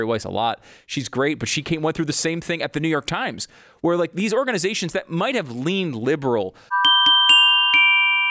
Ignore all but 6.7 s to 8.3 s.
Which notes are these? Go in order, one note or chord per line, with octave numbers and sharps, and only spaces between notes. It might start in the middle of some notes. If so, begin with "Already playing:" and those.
Already playing: B5 D6 G6
G7
G7
F7
D7